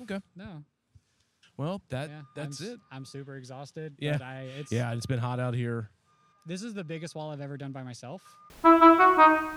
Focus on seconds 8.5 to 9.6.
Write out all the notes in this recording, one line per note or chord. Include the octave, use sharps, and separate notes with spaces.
E4
E4
F#4
D#4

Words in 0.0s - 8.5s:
Okay. No. Well, that Yeah, that's I'm, s- it. I'm super exhausted. Yeah. But I, it's, yeah, it's been hot out here. This is the biggest wall I've ever done by myself.